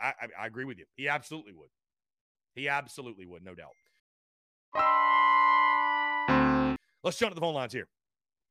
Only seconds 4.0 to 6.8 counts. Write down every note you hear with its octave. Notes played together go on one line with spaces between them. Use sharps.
D4 D#5 G5 B5 C6 E6
D2 C4 C6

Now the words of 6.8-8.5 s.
Let's jump to the phone lines here.